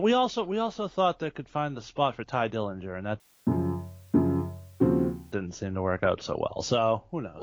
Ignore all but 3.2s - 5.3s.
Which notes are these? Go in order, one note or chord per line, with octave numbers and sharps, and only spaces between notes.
F#2 C#3 F3
F#2 C#3 F3
D#2 C#3 F3 C4 F#4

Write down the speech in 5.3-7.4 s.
didn't seem to work out so well. So who knows?